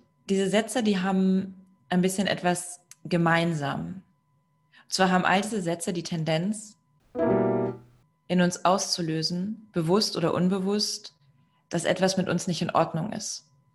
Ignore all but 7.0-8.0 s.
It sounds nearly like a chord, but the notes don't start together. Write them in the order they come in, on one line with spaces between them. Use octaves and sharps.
B3 E4 A#3 B2 G3